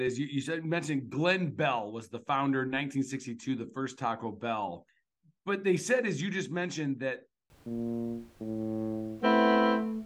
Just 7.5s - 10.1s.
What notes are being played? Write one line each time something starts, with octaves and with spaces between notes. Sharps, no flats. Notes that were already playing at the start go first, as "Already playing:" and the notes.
A#2
A2
A3 B3 C4 E4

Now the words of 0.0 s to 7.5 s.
Is you, you said mentioned Glen Bell was the founder in 1962, the first Taco Bell, but they said, as you just mentioned, that